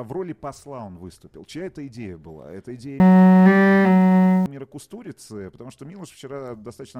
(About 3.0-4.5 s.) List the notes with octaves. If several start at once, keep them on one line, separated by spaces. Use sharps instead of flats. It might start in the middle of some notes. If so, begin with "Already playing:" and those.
Already playing: F#3
G3
F#3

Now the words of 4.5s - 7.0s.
Мира Кустурицы, потому что Милош вчера достаточно